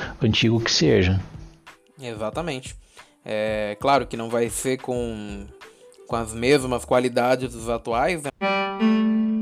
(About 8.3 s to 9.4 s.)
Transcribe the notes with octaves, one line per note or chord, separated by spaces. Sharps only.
G3
A3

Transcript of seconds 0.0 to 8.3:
antigo que seja. Exatamente. É claro que não vai ser com, com as mesmas qualidades dos atuais, né?